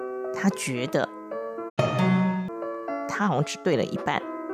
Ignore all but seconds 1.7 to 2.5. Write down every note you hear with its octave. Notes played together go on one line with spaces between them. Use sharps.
C3 D#5
F#3